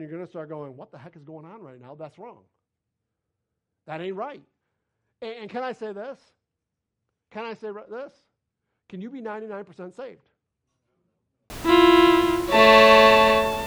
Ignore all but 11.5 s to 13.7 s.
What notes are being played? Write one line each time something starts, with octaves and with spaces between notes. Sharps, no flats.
E4 F4
A3 C#5 A5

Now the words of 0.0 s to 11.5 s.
you're going to start going, what the heck is going on right now? That's wrong. That ain't right. And, and can I say this? Can I say this? Can you be 99% saved?